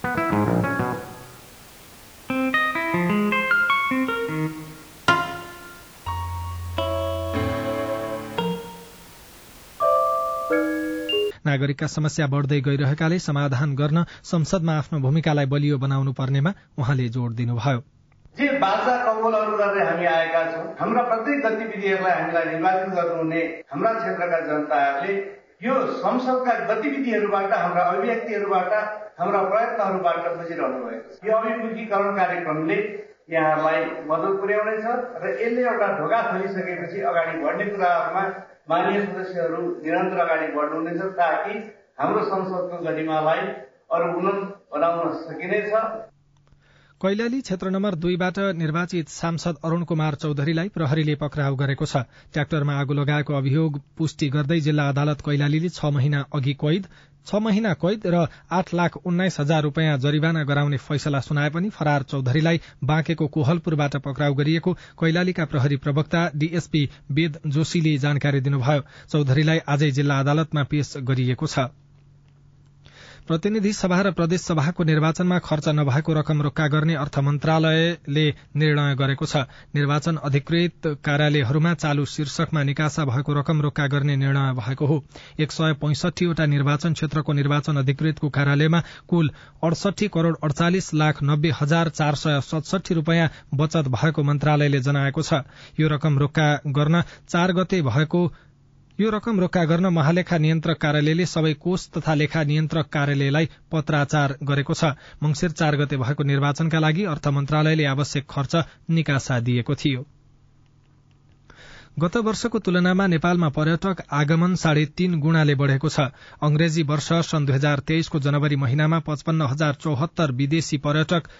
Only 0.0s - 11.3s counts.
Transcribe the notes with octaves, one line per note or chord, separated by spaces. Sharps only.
B3
E4
G#2
A#1
C#4
B2
C4
D#5
E4
F3
G#3
C5
F6
C#6
C4
A#4
D#3
F4
F2 A#5 C#6
E4 C#5
D2 A2 C4
F3 A#4
C5 D5 E5 D6
D#4 B4 D5 F6 G#6 C#7
G#4 F7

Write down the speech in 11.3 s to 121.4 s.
नागरिकका समस्या बढ़दै गइरहेकाले समाधान गर्न संसदमा आफ्नो भूमिकालाई बलियो बनाउनु पर्नेमा उहाँले जोड़ दिनुभयो। जे बाचा कौवलहरू गरेर हामी आएका छौँ हाम्रा प्रत्येक गतिविधिहरूलाई हामीलाई निर्वाचन गर्नुहुने हाम्रा क्षेत्रका जनताहरूले यो संसदका गतिविधिहरूबाट हाम्रा अभिव्यक्तिहरूबाट हाम्रा प्रयत्नहरूबाट बुझिरहनु भएको छ। यो अभिमुखीकरण कार्यक्रमले यहाँहरूलाई मद्दत पुर्याउनेछ र यसले एउटा ढोका खोलिसकेपछि अगाडि बढ्ने कुराहरूमा माननीय सदस्यहरू निरन्तर अगाडि बढ्नुहुनेछ ताकि हाम्रो संसदको गरिमालाई अरू उन्नत बनाउन सकिनेछ। कैलाली क्षेत्र नम्बर दुईबाट निर्वाचित सांसद अरूण कुमार चौधरीलाई प्रहरीले पक्राउ गरेको छ। ट्राक्टरमा आगो लगाएको अभियोग पुष्टि गर्दै जिल्ला अदालत कैलालीले छ महिना अघि कैद छ महिना कैद र आठ लाख उन्नाइस हजार रूपियाँ जरिवाना गराउने फैसला सुनाए पनि फरार चौधरीलाई बाँकेको कोहलपुरबाट पक्राउ गरिएको कैलालीका प्रहरी प्रवक्ता डीएसपी वेद जोशीले जानकारी दिनुभयो। चौधरीलाई आजै जिल्ला अदालतमा पेश गरिएको छ। प्रतिनिधि सभा र प्रदेश सभाको निर्वाचनमा खर्च नभएको रकम रोक्का गर्ने अर्थ मन्त्रालयले निर्णय गरेको छ। निर्वाचन अधिकृत कार्यालयहरूमा चालू शीर्षकमा निकासा भएको रकम रोक्का गर्ने निर्णय भएको हो। एक सय पैंसठीवटा निर्वाचन क्षेत्रको निर्वाचन अधिकृतको कार्यालयमा कुल अडसठी करोड़ अडचालिस लाख नब्बे हजार चार सय सतसठी रूपियाँ बचत भएको मन्त्रालयले जनाएको छ। यो रकम रोक्का गर्न चार गते भएको यो रकम रोक्का गर्न महालेखा नियन्त्रक कार्यालयले सबै कोष तथा लेखा नियन्त्रक कार्यालयलाई पत्राचार गरेको छ। मंगिर चार गते भएको निर्वाचनका लागि अर्थ मन्त्रालयले आवश्यक खर्च निकासा दिएको थियो। गत वर्षको तुलनामा नेपालमा पर्यटक आगमन साढे तीन गुणाले बढ़ेको छ। अंग्रेजी वर्ष सन् दुई हजार तेइसको जनवरी महिनामा पचपन्न हजार चौहत्तर विदेशी पर्यटक